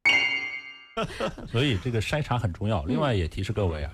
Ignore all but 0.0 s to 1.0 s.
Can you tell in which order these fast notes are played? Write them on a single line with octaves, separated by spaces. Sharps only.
C#7 F7 C7